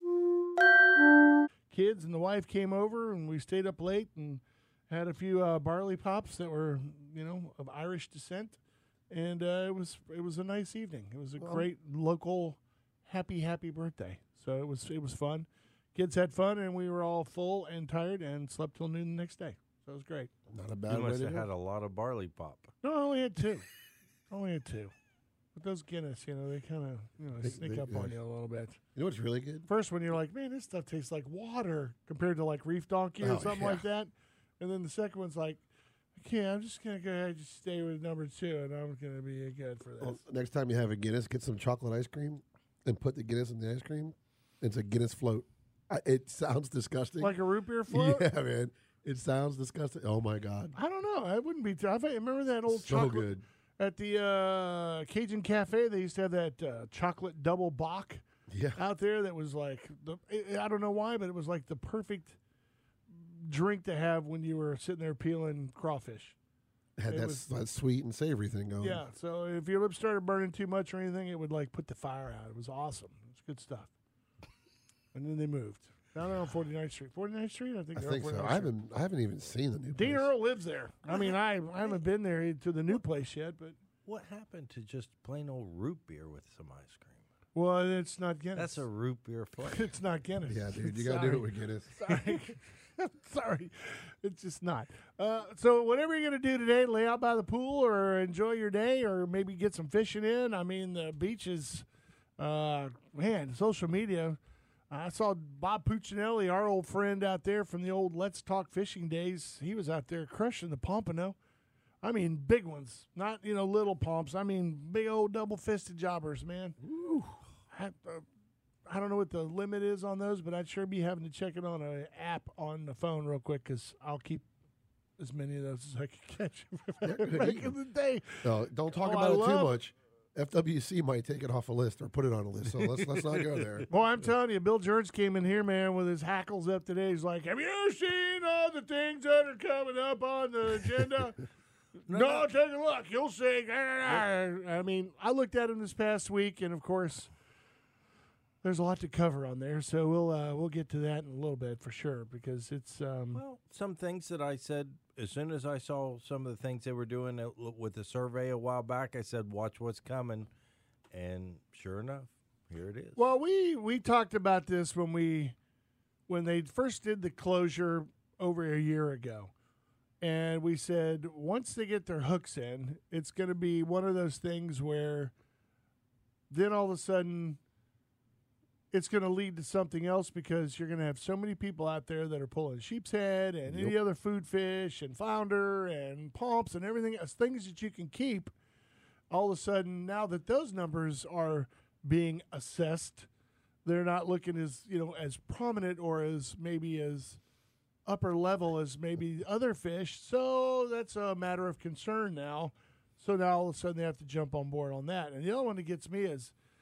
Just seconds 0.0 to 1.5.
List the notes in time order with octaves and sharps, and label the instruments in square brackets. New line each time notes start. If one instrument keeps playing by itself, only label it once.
[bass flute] F4
[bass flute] F#4 [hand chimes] F5 G6
[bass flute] D4